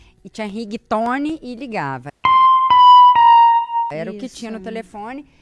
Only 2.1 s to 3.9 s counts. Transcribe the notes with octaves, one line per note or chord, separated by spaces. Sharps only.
C6
B5
A#5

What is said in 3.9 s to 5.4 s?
Era Isso. o que tinha no telefone.